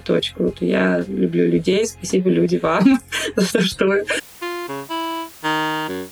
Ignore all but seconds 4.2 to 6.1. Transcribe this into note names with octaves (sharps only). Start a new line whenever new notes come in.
F4
C#3
E4
D#3
F#2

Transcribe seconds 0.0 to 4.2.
Это очень круто. Я люблю людей. Спасибо, люди, вам за то, что вы